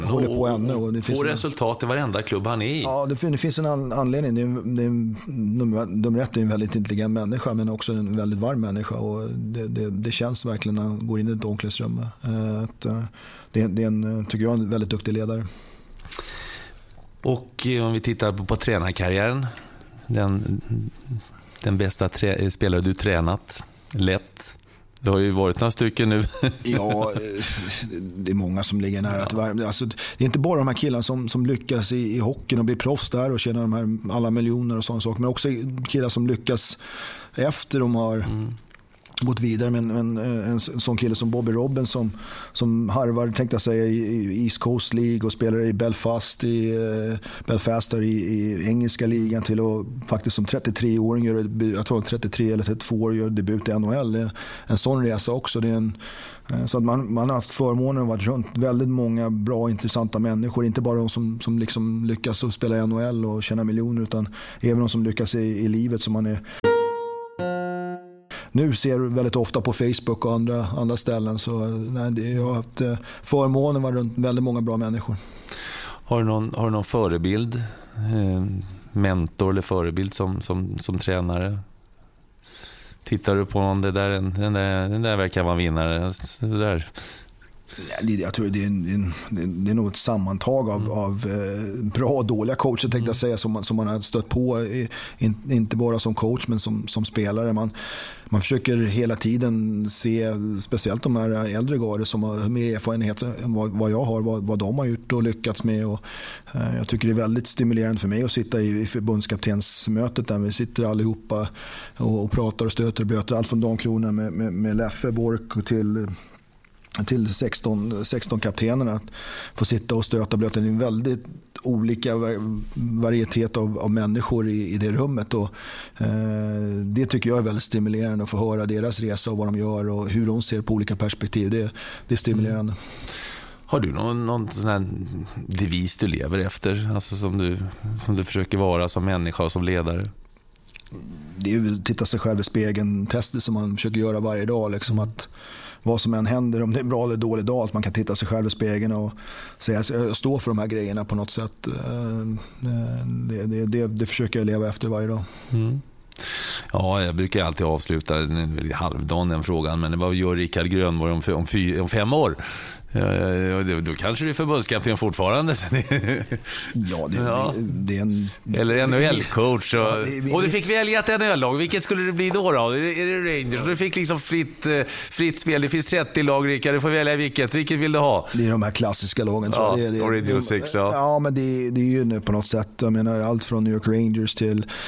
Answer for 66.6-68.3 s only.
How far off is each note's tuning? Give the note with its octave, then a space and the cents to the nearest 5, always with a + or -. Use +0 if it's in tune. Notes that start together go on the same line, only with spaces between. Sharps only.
A#4 +10
F3 +35